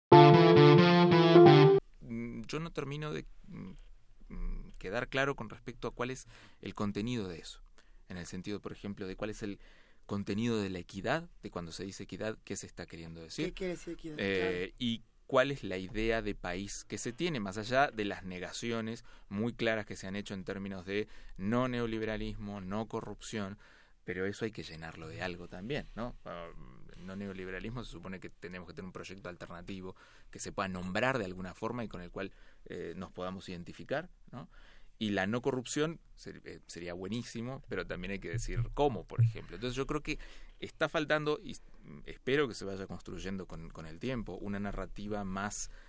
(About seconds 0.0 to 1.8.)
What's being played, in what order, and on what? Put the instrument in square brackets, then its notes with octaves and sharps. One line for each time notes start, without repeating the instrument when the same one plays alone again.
[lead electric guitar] D3 [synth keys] F4 A4
[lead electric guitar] E3
D3
F3
E3
[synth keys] F4
[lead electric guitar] D3 [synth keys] G4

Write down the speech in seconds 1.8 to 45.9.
yo no termino de mm, quedar claro con respecto a cuál es el contenido de eso. En el sentido, por ejemplo, de cuál es el contenido de la equidad, de cuando se dice equidad, qué se está queriendo decir. ¿Qué quiere decir equidad? Eh, y cuál es la idea de país que se tiene, más allá de las negaciones muy claras que se han hecho en términos de no neoliberalismo, no corrupción, pero eso hay que llenarlo de algo también, ¿no? Ah, no neoliberalismo se supone que tenemos que tener un proyecto alternativo que se pueda nombrar de alguna forma y con el cual eh, nos podamos identificar, ¿no? Y la no corrupción eh, sería buenísimo, pero también hay que decir cómo, por ejemplo. Entonces yo creo que está faltando, y espero que se vaya construyendo con, con el tiempo, una narrativa más